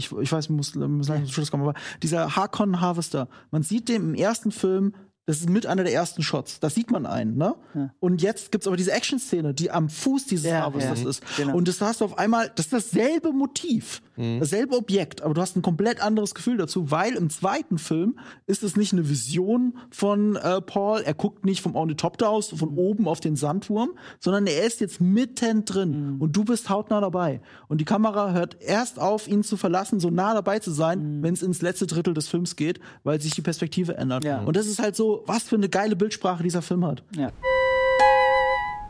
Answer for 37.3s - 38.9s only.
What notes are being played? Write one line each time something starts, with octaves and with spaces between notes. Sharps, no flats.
C5 B5
G#5